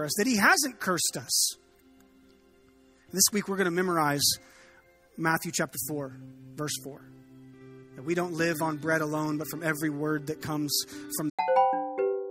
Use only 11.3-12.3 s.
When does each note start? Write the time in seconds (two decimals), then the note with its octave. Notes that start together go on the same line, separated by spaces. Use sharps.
11.39 F#5 A5
11.48 C5
11.56 G5 B5
11.73 D4
11.98 G4 B4